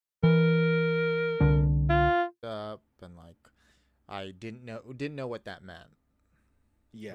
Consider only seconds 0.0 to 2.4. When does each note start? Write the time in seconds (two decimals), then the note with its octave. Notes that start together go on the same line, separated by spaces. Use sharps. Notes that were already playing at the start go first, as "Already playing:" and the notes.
0.23 E3 A#4
1.40 C2 D3 D4
1.90 F4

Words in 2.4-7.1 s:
up, and like, I didn't know didn't know what that meant. yeah